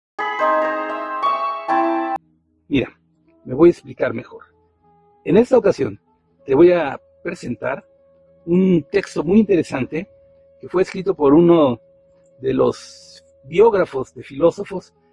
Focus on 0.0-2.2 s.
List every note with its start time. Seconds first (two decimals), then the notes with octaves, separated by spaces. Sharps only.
0.19 G#4 B5
0.39 C4 D#4 C5
0.62 C5 A#5
0.89 E5
1.22 E5 C#6
1.68 C4 E4 G5 A5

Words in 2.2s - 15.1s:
Mira, me voy a explicar mejor. En esta ocasión te voy a presentar un texto muy interesante que fue escrito por uno de los biógrafos de filósofos